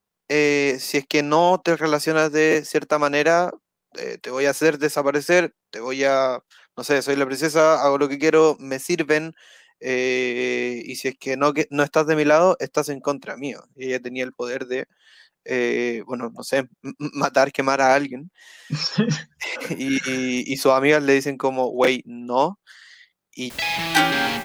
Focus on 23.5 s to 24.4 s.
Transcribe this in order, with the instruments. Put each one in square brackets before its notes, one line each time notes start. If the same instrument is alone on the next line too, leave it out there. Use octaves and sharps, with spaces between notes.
[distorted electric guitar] E5 G#5
E3
[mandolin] C#4 F#4 G4
[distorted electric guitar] A#3 G#4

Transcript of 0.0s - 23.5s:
si es que no te relacionas de cierta manera, te voy a hacer desaparecer, te voy a, no sé, soy la princesa, hago lo que quiero, me sirven. y si es que no, que no estás de mi lado, estás en contra mío. Y ella tenía el poder de eh, bueno, no sé, matar, quemar a alguien. y, sus amigas le dicen como, wey, no. Y